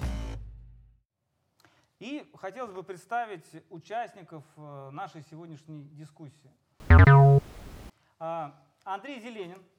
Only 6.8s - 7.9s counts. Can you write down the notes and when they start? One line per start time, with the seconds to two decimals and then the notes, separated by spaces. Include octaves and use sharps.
6.90 E2
6.99 F#2
7.07 C#3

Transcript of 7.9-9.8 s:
А, Андрей Зеленин,